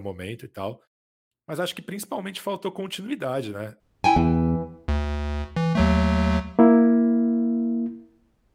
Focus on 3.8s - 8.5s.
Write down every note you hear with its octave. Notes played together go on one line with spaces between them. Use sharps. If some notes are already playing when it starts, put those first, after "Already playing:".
E4 G5 G#5
E2 E3
D2
E3
D#2 F#3 A3
A#3 E4